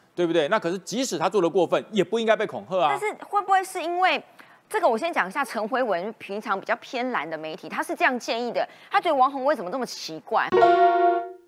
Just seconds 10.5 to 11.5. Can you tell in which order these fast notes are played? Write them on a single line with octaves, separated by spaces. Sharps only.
F#4 A#4 F4